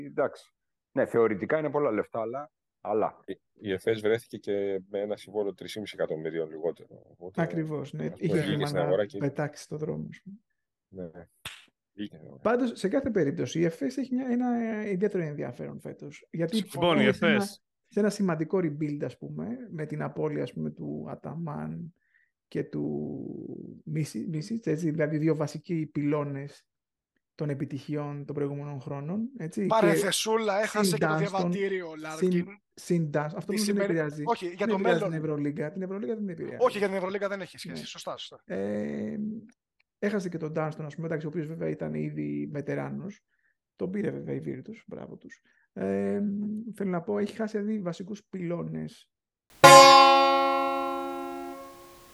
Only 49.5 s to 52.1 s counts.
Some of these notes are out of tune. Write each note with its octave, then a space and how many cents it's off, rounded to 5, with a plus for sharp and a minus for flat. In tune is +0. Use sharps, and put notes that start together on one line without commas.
C#4 -30 F4 +0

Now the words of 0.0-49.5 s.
Εντάξει. Ναι, θεωρητικά είναι πολλά λεφτά, αλλά Αλλά Η ΕΦΕΣ βρέθηκε και με ένα συμβόλο 3,5 εκατομμυρίων λιγότερο. Οπότε, Ακριβώς, ναι. αυτό Είχε βγήκε χρήμα στην να αγορά και- πετάξει στο δρόμο. ας πούμε. Ναι. Βγήκε. Πάντως, σε κάθε περίπτωση, η ΕΦΕΣ έχει μια, ένα ε, ιδιαίτερο ενδιαφέρον φέτος. Γιατί Λοιπόν, η είναι σε ένα- ΕΦΕΣ. Σε ένα σημαντικό rebuild, ας πούμε, με την απώλεια, ας πούμε, του Αταμάν και του Μίσιτς, έτσι, δηλαδή δύο βασικοί πυλώνες των επιτυχιών των προηγούμενων χρόνων. Έτσι, Πάρε και θεσούλα, έχασε συν και το Dunston, διαβατήριο ο Λάρκιν. συν, συν Dunston. Αυτό Τη που δεν σημερι- επηρεάζει. Όχι, για δεν το επηρεάζει μέλλον. την Ευρωλίγκα. Την Ευρωλίγκα δεν επηρεάζει. Όχι, για την Ευρωλίγα δεν έχει σχέση. Ναι. Σωστά, σωστά. Ε, έχασε και τον Ντάνστον, ας πούμε, εντάξει, ο οποίος βέβαια ήταν ήδη βετεράνος. Τον πήρε βέβαια η Virtus, μπράβο τους. Ε, θέλω να πω, έχει χάσει δηλαδή βασικούς πυλώνες